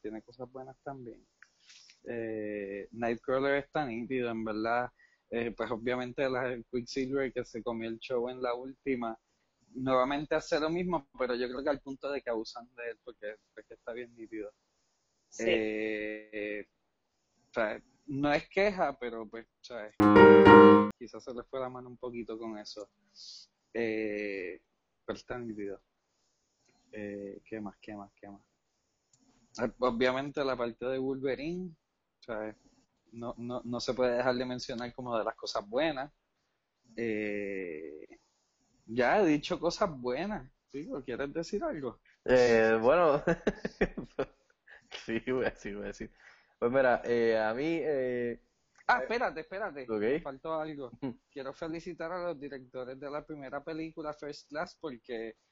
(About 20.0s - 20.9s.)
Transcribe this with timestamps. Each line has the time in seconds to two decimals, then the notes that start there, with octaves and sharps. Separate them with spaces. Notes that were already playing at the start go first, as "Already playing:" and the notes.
Already playing: G#2
20.16 G3 A#4
20.45 G#2 A#4